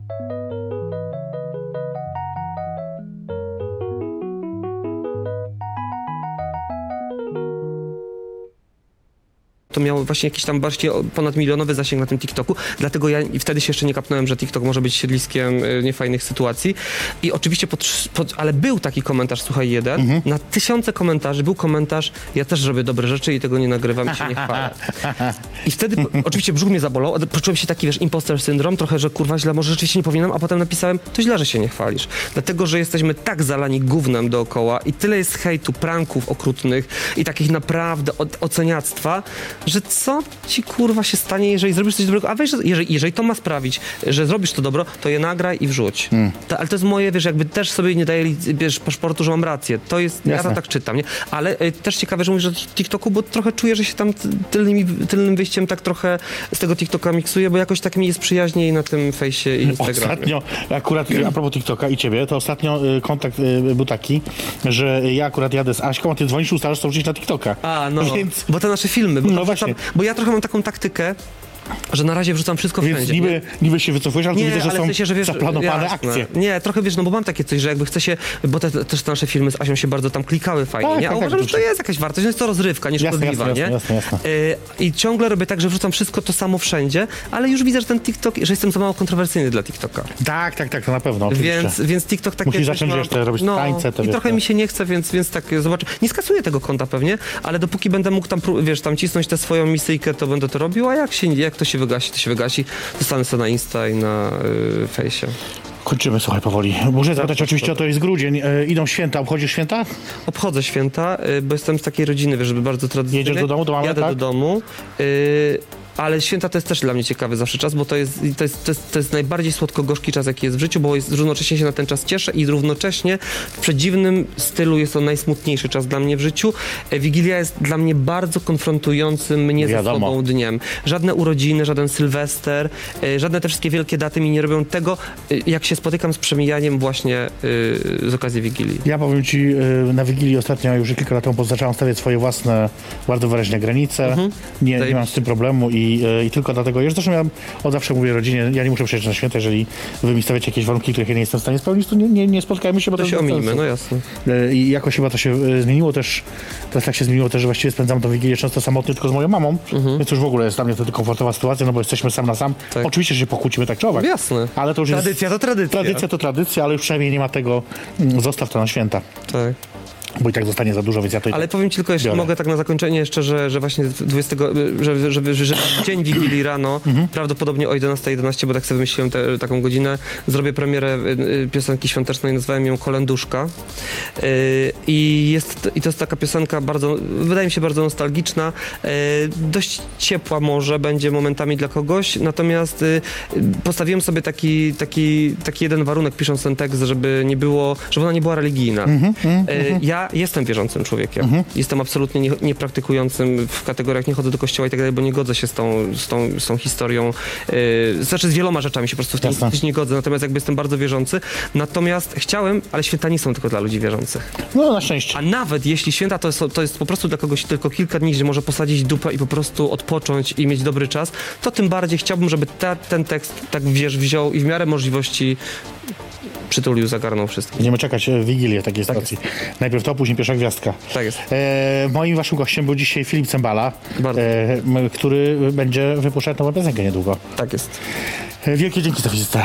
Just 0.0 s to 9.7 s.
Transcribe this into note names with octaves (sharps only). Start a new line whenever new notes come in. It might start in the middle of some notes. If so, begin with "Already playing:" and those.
Already playing: G#2
C#5 E5
B3
B4 D#5
G#2 A#4 C#5
G#4 B4
E3
B4 D#5
C#3 C#5 E5
B4 D#5
E3
G#4 B4
C#3 B4 D#5
D#5 F#5
F#2
F#5 A#5
E3 F#5 A#5
D#5 F#5
E3
C#5 E5
G#3
F#2 A#4 C#5
G#2 G#4 B4
F#4 A#4
B3
E4 G#4
F#3 F#4
E4
G#2
F#4
B3 E4 G#4
G#4 B4
G#2
B4 D#5
G#2
F#5 A#5
B3 G#5 B5
F#5 A#5
D#3 G#5 B5
F#5 A#5
E2 D#5 F#5
F#5 A#5
B3 E5 G#5
D#5 F#5
B3
B4
A#4
G#4
D#3 F#4 A#4
D#3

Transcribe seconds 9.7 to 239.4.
To miało właśnie jakiś tam bardziej o- ponadmilionowy zasięg na tym TikToku. Dlatego ja wtedy się jeszcze nie kapnąłem, że TikTok może być siedliskiem y, niefajnych sytuacji. I oczywiście, pod, pod, ale był taki komentarz, słuchaj, jeden. Na tysiące komentarzy był komentarz, ja też robię dobre rzeczy i tego nie nagrywam i się nie chwalę. I wtedy oczywiście brzuch mnie zabolał, poczułem się taki, wiesz, imposter syndrom, trochę, że kurwa źle, może rzeczywiście nie powinienem, a potem napisałem, to źle, że się nie chwalisz. Dlatego, że jesteśmy tak zalani gównem dookoła i tyle jest hejtu, pranków okrutnych i takich naprawdę od, oceniactwa, że co ci kurwa się stanie, jeżeli zrobisz coś dobrego, a weź, że- jeżeli, jeżeli to ma sprawić, że zrobisz to dobro, to je nagraj i wrzuć. To, ale to jest moje, wiesz, jakby też sobie nie daję, wiesz, paszportu, że mam rację. To jest, ja Jasne. to tak czytam, nie? Ale y, też ciekawe, że mówisz o TikToku, bo trochę czuję, że się tam ty- tylnymi, tylnym wyjściem tak trochę z tego TikToka miksuję, bo jakoś tak mi jest przyjaźniej na tym fejsie i Instagramie. Ostatnio, akurat y, a propos TikToka i ciebie, to ostatnio kontakt y, był taki, że ja akurat jadę z Aśką, a ty dzwonisz, ustalasz co wrzucić na TikToka. A, no, Więc, bo te nasze filmy. Bo, No tam właśnie. wrzucam- bo ja trochę mam taką taktykę, że na razie wrzucam wszystko więc wszędzie. niby, nie? niby się wycofujesz, ale tu widzę, że ale są w sensie, że wiesz, zaplanowane jasne. akcje. Nie, trochę wiesz, no bo mam takie coś, że jakby chce się, bo te, też te nasze filmy z Asią się bardzo tam klikały fajnie, Tak, nie? A tak, tak, uważam, że to jest jakaś wartość, no jest to rozrywka, nieszkodliwa, jasne, nie? jasne, jasne. Y, I ciągle robię tak, że wrzucam wszystko to samo wszędzie, ale już widzę, że ten TikTok, że jestem za mało kontrowersyjny dla TikToka. Tak, tak, tak, to na pewno, oczywiście. Więc, więc TikTok takie Musisz zacząć ma- jeszcze robić no, tańce, to I wiesz, trochę mi się nie chce, więc, więc tak zobaczę. Nie skasuję tego konta pewnie, ale dopóki będę mógł tam, wiesz, tam cisnąć tę swoją misyjkę, to będę to robił, a jak, się, jak to się wygasi, to się wygasi. Zostanę sobie na Insta i na y, fejsie. Kończymy, słuchaj, powoli. Muszę zapytać oczywiście, o to jest grudzień. E, idą święta, obchodzisz święta? Obchodzę święta, y, bo jestem z takiej rodziny, wiesz, żeby bardzo tradycyjnej. Jedziesz do domu, do mamy, Jadę tak? do domu. y, ale święta to jest też dla mnie ciekawy zawsze czas, bo to jest, to jest, to jest, to jest najbardziej słodko-gorzki czas, jaki jest w życiu, bo jest, równocześnie się na ten czas cieszę i równocześnie w przedziwnym stylu jest to najsmutniejszy czas dla mnie w życiu. E, Wigilia jest dla mnie bardzo konfrontującym mnie Wiadomo. ze sobą dniem. Żadne urodziny, żaden Sylwester, e, żadne te wszystkie wielkie daty mi nie robią tego, e, jak się spotykam z przemijaniem właśnie z okazji Wigilii. Ja powiem ci, na Wigilii ostatnio już kilka lat temu zacząłem stawiać swoje własne, bardzo wyraźne granice. Nie, nie mam z tym problemu i, y, i tylko dlatego, ja zresztą ja od zawsze mówię rodzinie, ja nie muszę przyjść na święta, jeżeli wy mi stawiacie jakieś warunki, których ja nie jestem w stanie spełnić, to nie, nie, nie spotkajmy się, bo to, To się jest sensu. no jasne. Y, I jakoś chyba to się y, zmieniło też, teraz tak się zmieniło też, że właściwie spędzam tą Wigilię często samotnie tylko z moją mamą, więc już w ogóle jest dla mnie to komfortowa sytuacja, no bo jesteśmy sam na sam. Mhm. Tak. Oczywiście, że się pokłócimy tak czy owak. Jasne. Ale to już jest... Tradycja to tradycja. Tradycja to tradycja, ale już przynajmniej nie ma tego, mm, zostaw to na święta. Tak. Bo i tak zostanie za dużo, więc ja to Ale powiem ci tylko jeszcze, biorę. mogę tak na zakończenie jeszcze, że, że właśnie 20, że, że, że, że dzień Wigilii rano, Mhm. prawdopodobnie o 11.11, 11, bo tak sobie wymyśliłem te, taką godzinę, zrobię premierę y, y, piosenki świątecznej, nazwałem ją Kolenduszka. Y, I jest, to- i to jest taka piosenka bardzo, wydaje mi się bardzo nostalgiczna, dość ciepła może będzie momentami dla kogoś, natomiast postawiłem sobie taki, taki, taki jeden warunek pisząc ten tekst, żeby nie było, żeby ona nie była religijna. Mhm, Y, Ja jestem wierzącym człowiekiem. Jestem absolutnie nie, niepraktykującym w kategoriach, nie chodzę do kościoła i tak dalej, bo nie godzę się z tą, z tą, z tą historią. Yy, znaczy z wieloma rzeczami się po prostu w tym nie godzę, natomiast jakby jestem bardzo wierzący. Natomiast chciałem, ale święta nie są tylko dla ludzi wierzących. No na szczęście. A nawet jeśli święta to jest, to jest po prostu dla kogoś tylko kilka dni, gdzie może posadzić dupę i po prostu odpocząć i mieć dobry czas, to tym bardziej chciałbym, żeby ten tekst tak wiesz, wziął i w miarę możliwości przytulił, zagarnął wszystkich. Będziemy czekać e, Wigilię takiej sytuacji. Najpierw to, później pierwsza gwiazdka. Tak jest. E, moim waszym gościem był dzisiaj Filip Cembala, e, który będzie wypuszczać nową piosenkę niedługo. Tak jest. E, Wielkie dzięki za wizytę.